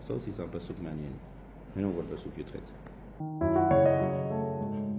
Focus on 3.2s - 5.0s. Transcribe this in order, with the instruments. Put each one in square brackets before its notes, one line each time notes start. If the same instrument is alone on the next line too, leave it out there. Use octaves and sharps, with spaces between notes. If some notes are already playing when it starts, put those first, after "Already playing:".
Already playing: [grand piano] D#3
F#2 E4
F#4
C#3 C#5
D#5
F#3
A3
G#2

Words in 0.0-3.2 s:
Ça aussi c'est un pasuk manienne. Maintenant on voit le pasuk qui traite.